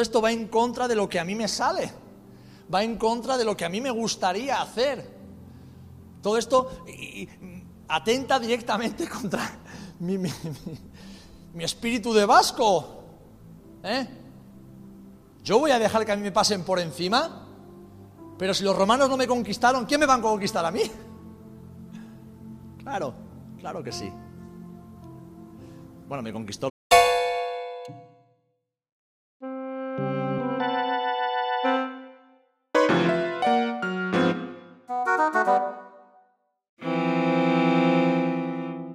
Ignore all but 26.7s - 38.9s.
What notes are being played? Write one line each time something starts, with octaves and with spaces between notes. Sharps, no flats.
B4 C#5 F5 G#5 A5 C#6
C4
C#3 G3
B3
B4 F#5 A5
C4
D#4 B4 C#5 C6 C#6
D2 C3 E3 F3
F4 B4 E5
A#3 D5 F#5
F#3 F6
G#2 F3 B3 C4
B3
F#4 A#4
D#4
A3 F#4
G3 B3
E3 F3 C4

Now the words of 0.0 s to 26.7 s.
esto va en contra de lo que a mí me sale. Va en contra de lo que a mí me gustaría hacer. Todo esto atenta directamente contra mi, espíritu de vasco. ¿Eh? Yo voy a dejar que a mí me pasen por encima. Pero si los romanos no me conquistaron, ¿quién me van a conquistar a mí? Claro, claro que sí. Bueno, me conquistó